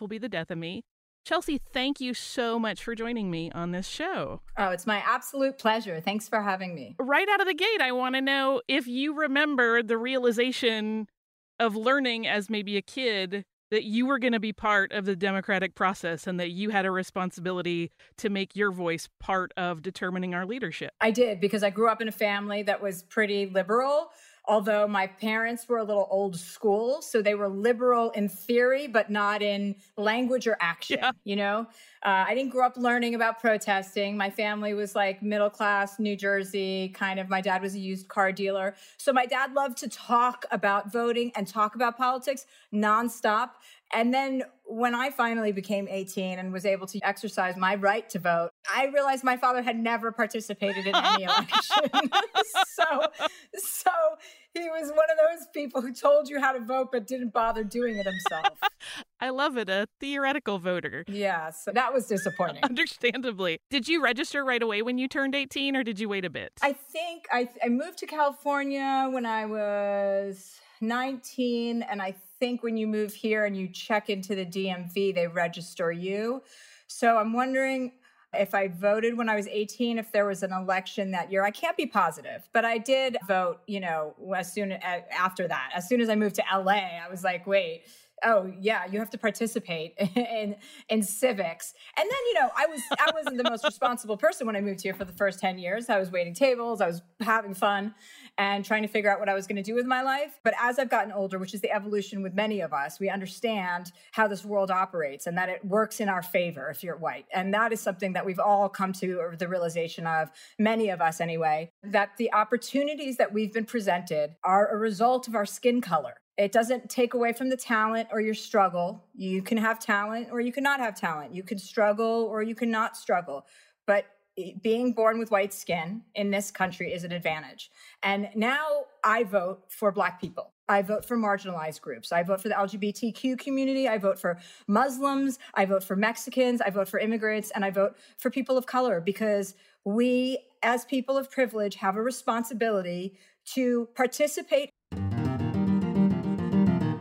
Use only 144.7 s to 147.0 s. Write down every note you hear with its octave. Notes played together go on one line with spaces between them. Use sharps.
F2
G2
A#2
D#3
C3
A#2 D#3
D#3 G3
D#3 G3
F3 A#3
D#3 G3
C3 F3
D#3 G3
F3 A#3
D#3 G3
C3 F3
A#2 D#3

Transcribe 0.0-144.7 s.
Will Be the Death of Me. Chelsea, thank you so much for joining me on this show. Oh, it's my absolute pleasure. Thanks for having me. Right out of the gate, I want to know if you remember the realization of learning as maybe a kid that you were going to be part of the democratic process and that you had a responsibility to make your voice part of determining our leadership. I did because I grew up in a family that was pretty liberal although my parents were a little old school. So they were liberal in theory, but not in language or action. Yeah. You know, uh, I didn't grow up learning about protesting. My family was like middle class New Jersey, kind of. My dad was a used car dealer. So my dad loved to talk about voting and talk about politics nonstop. And then when I finally became 18 and was able to exercise my right to vote, I realized my father had never participated in any election. so, so he was one of those people who told you how to vote but didn't bother doing it himself. I love it. A theoretical voter. Yeah, so that was disappointing. Understandably. Did you register right away when you turned 18 or did you wait a bit? I think I, I moved to California when I was 19 and I think when you move here and you check into the DMV, they register you. So I'm wondering if I voted when I was 18, if there was an election that year. I can't be positive, but I did vote, you know, as soon as after that. As soon as I moved to LA, I was like, wait, oh yeah you have to participate in in civics. And then you know i was i wasn't the most responsible person when i moved here for the first 10 years. I was waiting tables i was having fun and trying to figure out what i was going to do with my life. But as i've gotten older which is the evolution with many of us we understand how this world operates and that it works in our favor if you're white. And that is something that we've all come to the realization of many of us anyway that the opportunities that we've been presented are a result of our skin color it doesn't take away from the talent or your struggle. You can have talent or you cannot have talent. You can struggle or you cannot struggle. But being born with white skin in this country is an advantage. And now I vote for Black people. I vote for marginalized groups. I vote for the LGBTQ community. I vote for Muslims. I vote for Mexicans. I vote for immigrants. And I vote for people of color because we, as people of privilege, have a responsibility to participate